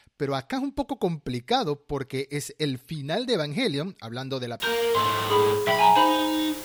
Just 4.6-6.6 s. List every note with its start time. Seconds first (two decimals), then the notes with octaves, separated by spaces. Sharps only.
4.63 A#3 A#4 G6
4.95 G#2 A3 C6
5.29 G#4 B5
5.67 B1 E5 G5 B5
5.79 G#5 A#5
5.96 D#4 C5 B5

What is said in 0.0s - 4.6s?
Pero acá es un poco complicado porque es el final de Evangelion, hablando de la